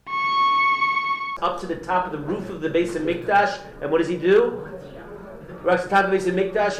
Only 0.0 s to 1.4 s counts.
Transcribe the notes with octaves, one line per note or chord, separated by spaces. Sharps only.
C#6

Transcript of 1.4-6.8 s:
up to the top of the roof of the Beis Hamikdash, and what does he do? He walks to the top of the Beis Hamikdash,